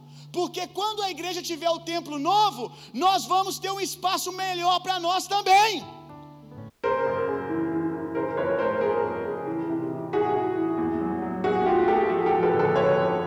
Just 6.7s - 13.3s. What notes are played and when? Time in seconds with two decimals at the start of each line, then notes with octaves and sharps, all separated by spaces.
6.84 C#3 A#4 C5
7.06 F#2
7.28 C#3
7.49 E3
7.71 E3
7.93 E3
8.15 C#3 A#4 C5
8.37 F2 B4 C#5
8.59 A3 A#4 C5
8.81 F2 G#4 A#4
9.03 F2
9.25 C#3
9.47 E3
9.69 C3
9.90 E3
10.13 C3 F#4 G#4
10.34 E3
10.57 E3
10.78 E2
11.01 F#3
11.22 F#3
11.44 E2 F#4 G#4
11.65 A3 F4 G4
11.87 A3 G4 A4
12.10 F3 F#4 G#4
12.26 G4 A4
12.32 F3
12.43 A4 B4
12.54 D3
12.59 A4 B4
12.75 D3 B4 C#5
12.98 F2